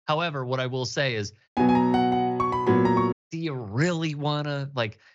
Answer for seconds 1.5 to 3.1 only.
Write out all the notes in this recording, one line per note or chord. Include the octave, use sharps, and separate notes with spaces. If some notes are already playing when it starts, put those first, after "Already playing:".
B2 F#3 B3 G#5
G#5
A#5
F#5
F#5
C#6
B5
A#2 F#3 B3 B5
A#5
C#6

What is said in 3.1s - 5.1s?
do you really wanna like